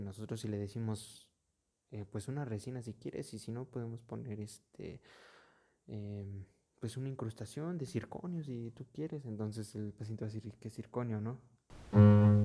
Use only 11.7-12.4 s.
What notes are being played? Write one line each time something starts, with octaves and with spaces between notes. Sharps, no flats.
G#2